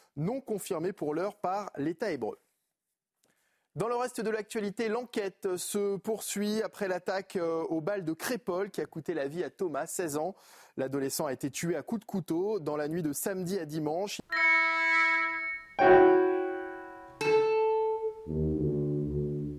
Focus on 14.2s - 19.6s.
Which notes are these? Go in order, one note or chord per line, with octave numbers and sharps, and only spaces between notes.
E4 A#6 C#7
E4 F#4 C#5 G5
A4
D#2
D2
D2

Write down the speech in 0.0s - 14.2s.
non confirmée pour l'heure par l'État hébreu. Dans le reste de l'actualité, l'enquête se poursuit après l'attaque euh, au bal de Crépol qui a coûté la vie à Thomas, 16 ans. L'adolescent a été tué à coups de couteau dans la nuit de samedi à dimanche.